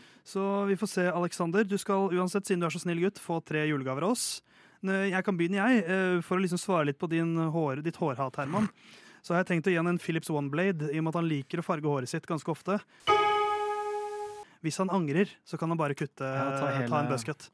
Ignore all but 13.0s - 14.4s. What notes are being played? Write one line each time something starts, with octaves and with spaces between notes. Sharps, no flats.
G#4 G#5 D#6 C#7 F#7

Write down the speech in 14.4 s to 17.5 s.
Hvis han angrer, så kan han bare kutte, Ja, ta hele- ta en buzzcut.